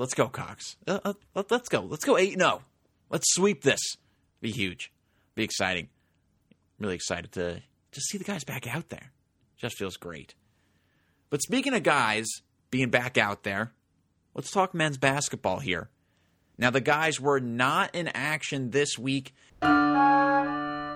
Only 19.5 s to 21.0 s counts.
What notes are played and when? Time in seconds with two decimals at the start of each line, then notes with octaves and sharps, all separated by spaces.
19.62 D3 D5 F6
19.94 C#4 C#5 G#5
20.45 D5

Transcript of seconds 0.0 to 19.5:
Let's go, Cox. Uh, uh, let's go. Let's go 8 0. Let's sweep this. Be huge. Be exciting. Really excited to just see the guys back out there. Just feels great. But speaking of guys being back out there, Let's talk men's basketball here. Now, the guys were not in action this week